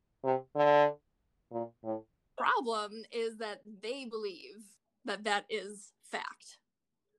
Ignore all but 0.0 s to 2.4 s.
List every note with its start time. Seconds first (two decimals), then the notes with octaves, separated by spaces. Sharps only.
0.24 C3
0.55 D3
1.51 A#2
1.84 A2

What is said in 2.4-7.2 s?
problem is that they believe that that is fact.